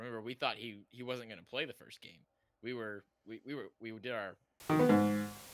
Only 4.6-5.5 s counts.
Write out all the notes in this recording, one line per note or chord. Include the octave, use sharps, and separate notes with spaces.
D#3
B3
G#2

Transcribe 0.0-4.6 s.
Remember, we thought he he wasn't going to play the first game. We were we, we were we did our